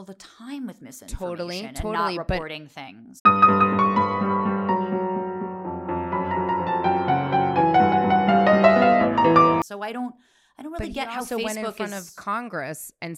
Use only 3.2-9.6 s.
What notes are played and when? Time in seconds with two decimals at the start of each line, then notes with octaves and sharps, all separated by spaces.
3.25 G2 D#6
3.42 D#6
3.48 G2
3.60 D#6
3.72 G2
3.79 C#6
3.96 G2 B5
4.21 G3
4.45 G3
4.69 F#3 A#5
4.92 F#3
5.16 F#3
5.41 F#3
5.65 F2
5.89 F2
6.12 F#2 B5
6.31 A#5
6.37 F#2
6.49 A#5
6.60 F3
6.67 A5
6.84 F#2 G5
7.08 C#3 F#5
7.32 F#2 G5
7.56 E3 G#5
7.74 F#5
7.80 G2
7.92 F#5
8.04 G2
8.10 F#5
8.27 G3 F5
8.47 D#5
8.53 G3
8.64 E5
8.76 B3
8.82 F5
9.00 A1
9.18 A#5
9.24 E3
9.36 D6